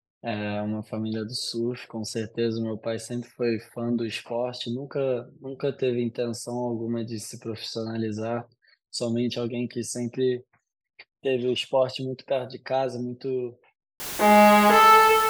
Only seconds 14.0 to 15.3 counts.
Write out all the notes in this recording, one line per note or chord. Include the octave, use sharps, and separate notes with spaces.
G#3
A4